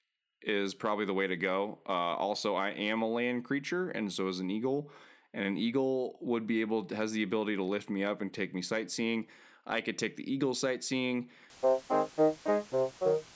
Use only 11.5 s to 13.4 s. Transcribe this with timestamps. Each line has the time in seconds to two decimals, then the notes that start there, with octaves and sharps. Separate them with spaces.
11.62 C3
11.89 D#3 G#3 C4 D#4
12.17 D#3
12.44 G#3 D#4
12.72 C3
13.00 D#3 F#3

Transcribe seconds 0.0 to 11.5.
is probably the way to go. Uh, also, I am a land creature, and so is an eagle. And an eagle would be able to, has the ability to lift me up and take me sightseeing. I could take the eagle sightseeing.